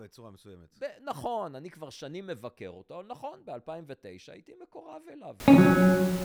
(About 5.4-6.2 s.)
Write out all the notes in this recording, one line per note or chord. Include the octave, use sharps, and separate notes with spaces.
C#4
F3
F#3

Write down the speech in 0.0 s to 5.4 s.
בצורה מסוימת. ב- נכון, אני כבר שנים מבקר אותו. נכון, ב-2009 הייתי מקורב אליו.